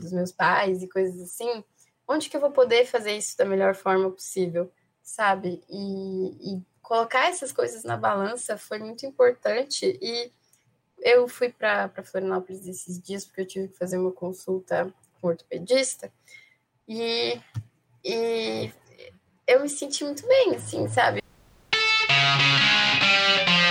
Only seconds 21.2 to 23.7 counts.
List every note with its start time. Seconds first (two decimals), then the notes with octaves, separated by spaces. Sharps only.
21.73 A4
22.10 C#3
22.40 C#3
22.58 G#3 C#4
23.03 G3
23.47 F3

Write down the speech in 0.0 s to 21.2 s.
dos meus pais e coisas assim. Onde que eu vou poder fazer isso da melhor forma possível, sabe? E, e colocar essas coisas na balança foi muito importante. E eu fui para Florianópolis esses dias porque eu tive que fazer uma consulta com um ortopedista. E, e eu me senti muito bem, assim, sabe?